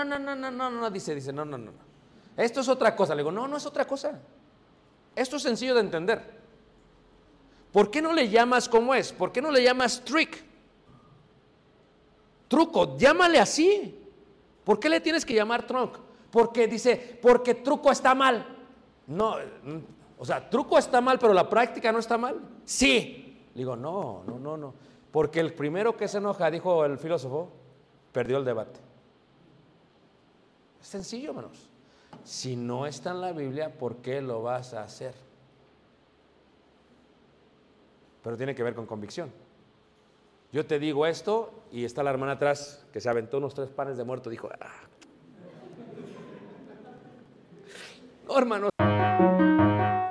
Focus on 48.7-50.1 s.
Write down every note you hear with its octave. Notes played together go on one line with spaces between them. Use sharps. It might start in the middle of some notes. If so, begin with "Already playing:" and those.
G#2
F#4
F#3
D#4
G#2
F#4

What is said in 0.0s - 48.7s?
no, no, no, no, no, dice, dice, no, no, no. Esto es otra cosa. Le digo, no, no es otra cosa. Esto es sencillo de entender. ¿Por qué no le llamas como es? ¿Por qué no le llamas trick? Truco, llámale así. ¿Por qué le tienes que llamar trunk? Porque dice, porque truco está mal. No, o sea, truco está mal, pero la práctica no está mal. Sí. Digo, no, no, no, no. Porque el primero que se enoja, dijo el filósofo, perdió el debate. Es sencillo, hermanos. Si no está en la Biblia, ¿por qué lo vas a hacer? Pero tiene que ver con convicción. Yo te digo esto y está la hermana atrás que se aventó unos tres panes de muerto. Dijo, ah. no, hermano,